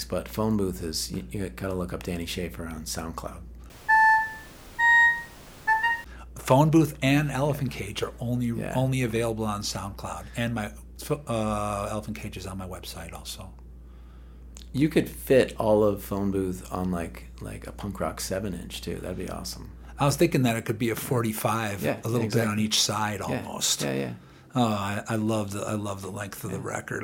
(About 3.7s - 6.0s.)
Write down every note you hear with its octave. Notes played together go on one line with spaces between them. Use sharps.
A5
A#5
A5
A#5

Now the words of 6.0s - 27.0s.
Phone Booth and Elephant Cage are only Yeah. only available on SoundCloud, and my uh, Elephant Cage is on my website also. You could fit all of Phone Booth on like like a punk rock seven inch too. That'd be awesome. I was thinking that it could be a 45, Yeah, a little bit on each side Yeah. almost. Yeah, yeah. Oh, I, I love the I love the length of the record.